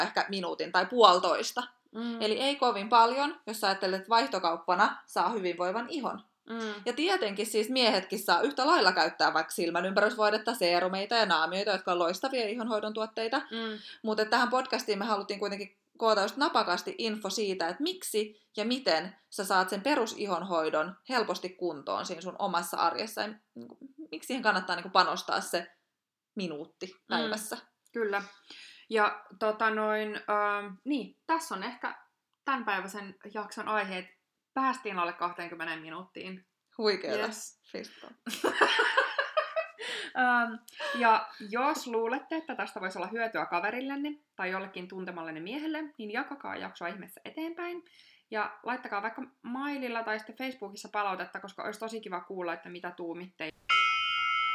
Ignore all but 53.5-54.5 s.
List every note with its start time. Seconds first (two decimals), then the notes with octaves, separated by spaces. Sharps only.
53.69 E6 F6 C7 C#7 D#7 F7